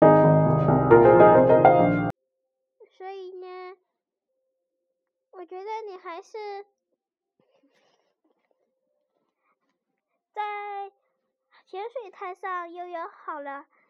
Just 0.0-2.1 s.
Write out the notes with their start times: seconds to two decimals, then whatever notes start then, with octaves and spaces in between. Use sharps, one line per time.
0.02 G#1 D#4 G#4
0.24 G#1
0.46 C2
0.68 C2
0.90 A#2 F4 A#4
1.05 G#4 C5
1.13 F3
1.20 D#4 G#4
1.35 C3 G#4 C5
1.49 A#4 D#5
1.57 D#3
1.65 C5 F5
1.79 A#1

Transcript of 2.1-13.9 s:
所以呢。”我觉得你还是在潜水滩上游泳好了。